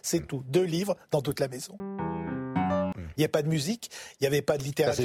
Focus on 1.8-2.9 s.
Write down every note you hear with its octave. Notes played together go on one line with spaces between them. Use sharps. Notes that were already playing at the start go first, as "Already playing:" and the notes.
Already playing: G3
E2
C3
F#2 F#5
D5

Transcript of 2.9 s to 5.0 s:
Mm. Il n'y a pas de musique, il n'y avait pas de littérature.